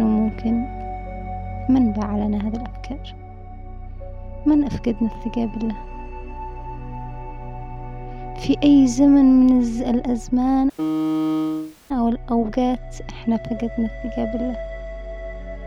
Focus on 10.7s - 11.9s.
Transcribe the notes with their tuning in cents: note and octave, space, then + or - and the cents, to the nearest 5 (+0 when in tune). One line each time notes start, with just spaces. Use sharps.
D#3 +10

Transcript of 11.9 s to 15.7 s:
أو الأوقات إحنا فقدنا الثقة بالله؟